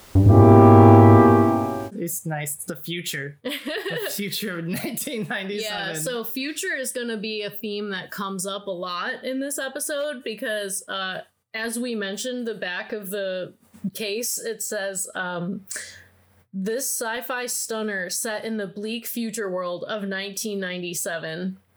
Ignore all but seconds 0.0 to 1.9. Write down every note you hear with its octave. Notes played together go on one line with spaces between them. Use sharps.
G2
G#2 B2 A#3 C#4 E4 G4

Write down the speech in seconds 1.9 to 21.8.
It's nice. It's the future. the future of 1997. Yeah, so future is going to be a theme that comes up a lot in this episode because, uh, as we mentioned, the back of the case it says, um, "This sci-fi stunner set in the bleak future world of 1997."